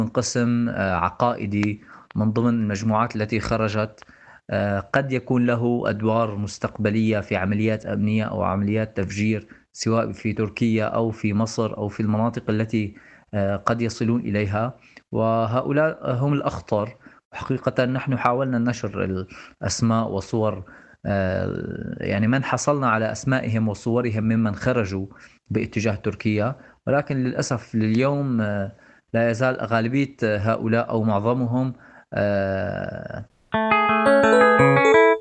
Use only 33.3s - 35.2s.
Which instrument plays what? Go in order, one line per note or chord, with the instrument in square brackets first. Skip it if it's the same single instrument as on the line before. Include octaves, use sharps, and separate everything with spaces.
[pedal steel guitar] A3
G#4
A3
[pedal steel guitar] C#4 [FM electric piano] C#5
[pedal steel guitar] A3 [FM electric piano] A4
[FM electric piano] B4
[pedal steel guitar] G#4
[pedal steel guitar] C#3 [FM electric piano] B4
[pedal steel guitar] C#4
[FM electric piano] A4
[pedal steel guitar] E4